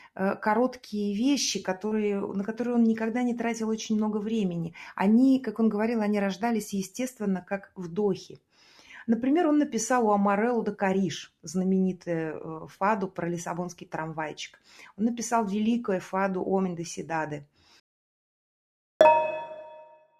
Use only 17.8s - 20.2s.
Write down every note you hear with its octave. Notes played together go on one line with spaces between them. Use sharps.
D#5 A#5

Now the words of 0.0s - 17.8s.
э, короткие вещи, которые, на которые он никогда не тратил очень много времени. Они, как он говорил, они рождались естественно, как вдохи. Например, он написал у Амарелло де Кариш, знаменитую э, фаду про лиссабонский трамвайчик. Он написал великую фаду «Омен де Сидаде».